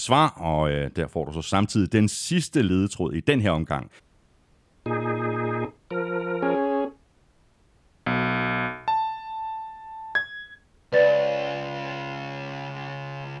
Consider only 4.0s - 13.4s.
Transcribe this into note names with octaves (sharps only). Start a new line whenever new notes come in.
A#2 D#4 G#4
F3 A#4
C#4 G#4
B1
A5
G#6
C#2 B4 D5 A6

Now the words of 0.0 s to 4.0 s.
svar, og øh, der får du så samtidig den sidste ledetråd i den her omgang